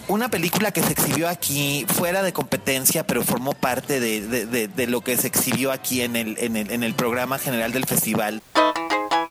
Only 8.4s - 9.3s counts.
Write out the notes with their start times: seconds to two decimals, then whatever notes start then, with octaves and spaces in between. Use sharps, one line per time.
8.55 A3 D#4 B4 D#5
8.76 E3
8.90 D#4 G#4 C5
9.11 E3 B4 G#5